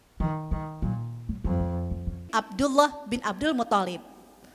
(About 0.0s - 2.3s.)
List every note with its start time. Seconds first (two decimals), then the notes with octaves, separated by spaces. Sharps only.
0.20 D#3 F3
0.51 D#3 G#3
0.82 A#2 F#3
1.29 F#3
1.44 F2 F#3
1.60 G#3
1.91 F3
2.07 C#3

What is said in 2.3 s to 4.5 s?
Abdullah bin Abdul Muthalib.